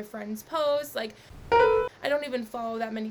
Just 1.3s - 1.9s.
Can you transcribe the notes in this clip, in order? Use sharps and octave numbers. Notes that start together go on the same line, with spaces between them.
A#4
A4 B4